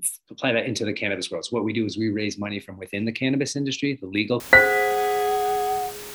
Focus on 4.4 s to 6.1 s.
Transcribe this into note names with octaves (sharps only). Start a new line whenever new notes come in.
G#4 C5 F#5 B6